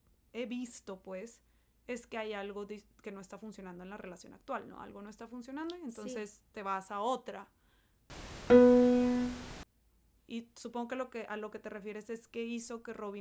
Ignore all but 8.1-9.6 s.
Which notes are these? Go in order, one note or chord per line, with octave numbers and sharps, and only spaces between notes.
B3